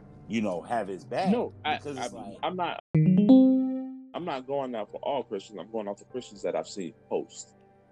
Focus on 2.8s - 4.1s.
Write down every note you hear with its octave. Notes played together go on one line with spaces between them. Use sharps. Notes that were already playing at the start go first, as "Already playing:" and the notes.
D#3
F#3
G#3
C4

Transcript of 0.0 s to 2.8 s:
You know, have his back. No, I, I, like, I'm not.